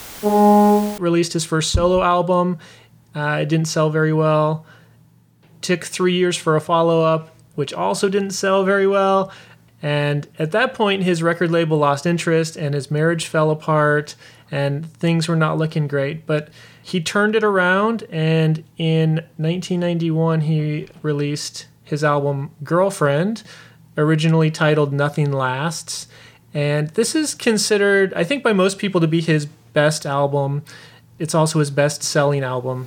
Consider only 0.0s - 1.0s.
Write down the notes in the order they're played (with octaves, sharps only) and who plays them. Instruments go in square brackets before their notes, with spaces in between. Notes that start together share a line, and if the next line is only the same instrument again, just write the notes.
[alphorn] G#3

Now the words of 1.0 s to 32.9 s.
released his first solo album. Uh, it didn't sell very well. Took three years for a follow up, which also didn't sell very well. And at that point, his record label lost interest and his marriage fell apart and things were not looking great. But he turned it around and in 1991, he released his album Girlfriend, originally titled Nothing Lasts. And this is considered, I think, by most people to be his best album. It's also his best selling album.